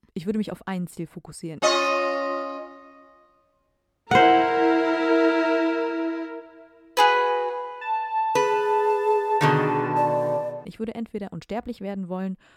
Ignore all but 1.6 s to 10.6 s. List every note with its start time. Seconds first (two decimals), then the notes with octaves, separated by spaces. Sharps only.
1.62 C#4 F4 D#5
4.11 E4 A#4 C5 F#5
6.97 F#4 G#4 B4
7.81 A5
8.35 G#4 B4
9.41 B2 D3 D#3 G#4
9.97 D5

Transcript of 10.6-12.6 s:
Ich würde entweder unsterblich werden wollen